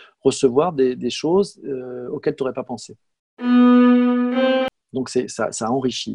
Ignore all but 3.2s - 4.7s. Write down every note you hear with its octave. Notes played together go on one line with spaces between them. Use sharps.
B3
C4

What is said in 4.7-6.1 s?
Donc ça, ça enrichit.